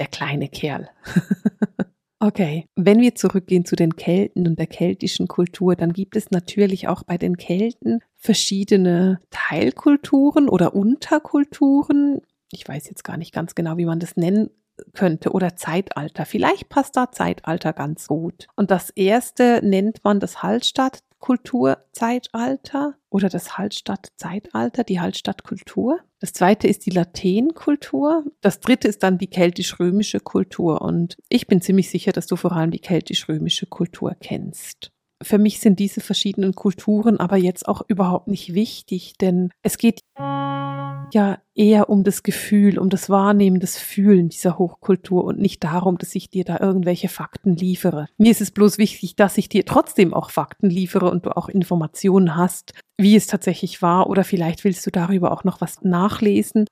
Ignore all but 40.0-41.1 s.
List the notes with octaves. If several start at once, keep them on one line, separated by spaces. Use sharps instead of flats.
C#3 C#4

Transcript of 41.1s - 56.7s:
ja eher um das Gefühl, um das Wahrnehmen, das Fühlen dieser Hochkultur und nicht darum, dass ich dir da irgendwelche Fakten liefere. Mir ist es bloß wichtig, dass ich dir trotzdem auch Fakten liefere und du auch Informationen hast, wie es tatsächlich war oder vielleicht willst du darüber auch noch was nachlesen